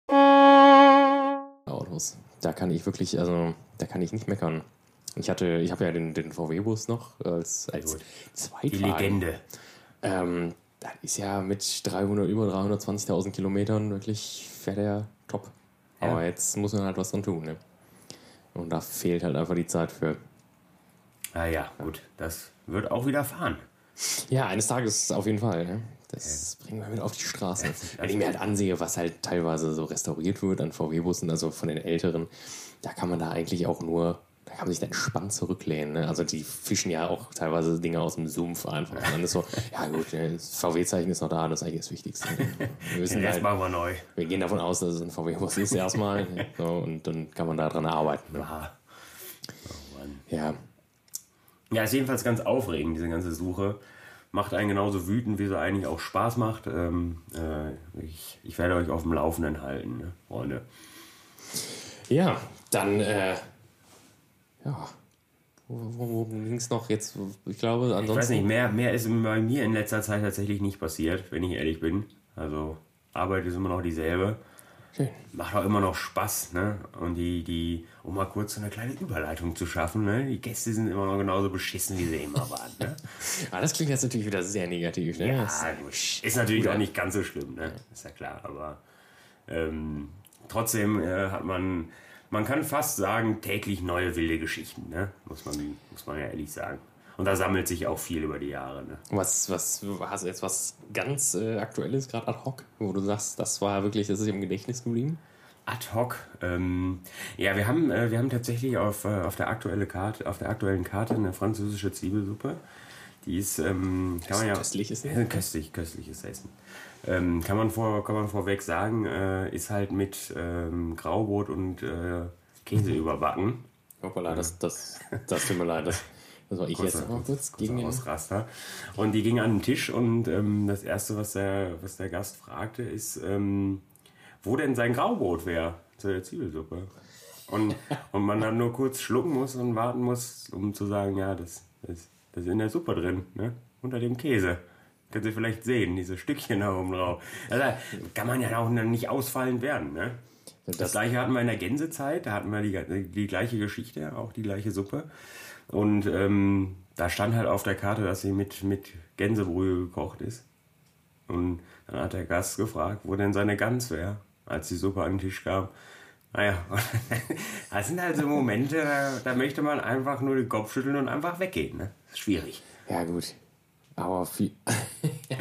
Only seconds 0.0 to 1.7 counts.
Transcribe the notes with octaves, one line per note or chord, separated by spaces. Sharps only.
C#4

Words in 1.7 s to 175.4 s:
Autos. Da kann ich wirklich, also, da kann ich nicht meckern. Ich hatte, ich habe ja den, den VW-Bus noch als, als. Zweitwagen. Die Legende. Ähm, das ist ja mit 300, über 320.000 Kilometern wirklich, fährt er top. Ja. Aber jetzt muss man halt was dran tun, ne? Und da fehlt halt einfach die Zeit für. Ah ja, gut. Das wird auch wieder fahren. Ja, eines Tages auf jeden Fall. Ne? Das bringen wir mit auf die Straße. Wenn ich mir halt ansehe, was halt teilweise so restauriert wird an VW-Bussen, also von den älteren, da kann man da eigentlich auch nur, da kann man sich da entspannt zurücklehnen. Ne? Also die fischen ja auch teilweise Dinge aus dem Sumpf einfach. Und dann ist so, ja gut, das VW-Zeichen ist noch da, das ist eigentlich das Wichtigste. Wir müssen Den halt, machen wir neu. Wir gehen davon aus, dass es ein VW-Bus ist erstmal. so, und dann kann man da dran arbeiten. Ne? Oh Mann. Ja. Ja, ist jedenfalls ganz aufregend, diese ganze Suche macht einen genauso wütend, wie sie eigentlich auch Spaß macht. Ähm, äh, ich, ich, werde euch auf dem Laufenden halten, ne, Freunde. Ja, dann, äh, ja. Wo, wo ging es noch jetzt? Ich glaube, ansonsten. Ich weiß nicht, mehr, mehr ist bei mir in letzter Zeit tatsächlich nicht passiert, wenn ich ehrlich bin. Also, Arbeit ist immer noch dieselbe. Schön. Macht auch immer noch Spaß, ne? Und die, die, um mal kurz so eine kleine Überleitung zu schaffen, ne? Die Gäste sind immer noch genauso beschissen, wie sie immer waren, ne? ah, das klingt jetzt natürlich wieder sehr negativ, ne? Ja, ist natürlich auch nicht ganz so schlimm, ne? Ist ja klar, aber ähm, trotzdem äh, hat man, man kann fast sagen, täglich neue wilde Geschichten, ne? Muss man, muss man ja ehrlich sagen. Und da sammelt sich auch viel über die Jahre. Ne? Was, was, hast du jetzt was ganz äh, Aktuelles, gerade ad hoc, wo du sagst, das war wirklich, das ist im Gedächtnis geblieben? Ad hoc. Ähm, ja, wir haben, äh, wir haben tatsächlich auf, äh, auf, der aktuelle Karte, auf der aktuellen Karte eine französische Zwiebelsuppe. Die ist, ähm, kann man ja. Köstliches Essen? Köstlich, köstliches Essen. Ähm, kann, man vor, kann man vorweg sagen, äh, ist halt mit ähm, Graubrot und äh, Käse überbacken. Hoppala, das, das, das tut mir leid. Das, war ich jetzt noch kurz gegen Ausraster. Und die ging an den Tisch und ähm, das erste, was der, was der Gast fragte, ist, ähm, wo denn sein Graubrot wäre zu der Zwiebelsuppe. Und, und man dann nur kurz schlucken muss und warten muss, um zu sagen, ja, das, das, das ist in der Suppe drin, ne? unter dem Käse. Können Sie vielleicht sehen, diese Stückchen da oben drauf. Also, kann man ja auch nicht ausfallend werden. Ne? Das, das gleiche hatten wir in der Gänsezeit, da hatten wir die, die gleiche Geschichte, auch die gleiche Suppe. Und ähm, da stand halt auf der Karte, dass sie mit, mit Gänsebrühe gekocht ist. Und dann hat der Gast gefragt, wo denn seine Gans wäre, als die Suppe an den Tisch kam. Naja, das sind halt so Momente, da, da, möchte man einfach nur den Kopf schütteln und einfach weggehen. Ne? Das ist schwierig. Ja, gut. Aber viel.